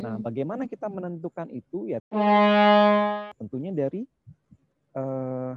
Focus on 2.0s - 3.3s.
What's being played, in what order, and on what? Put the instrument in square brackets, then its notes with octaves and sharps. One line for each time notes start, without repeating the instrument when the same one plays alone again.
[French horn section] G#3